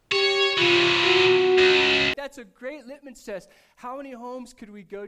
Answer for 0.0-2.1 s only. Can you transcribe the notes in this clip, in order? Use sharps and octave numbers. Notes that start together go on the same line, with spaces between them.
G4 C#5
C3 E3 F4
F#4
C#2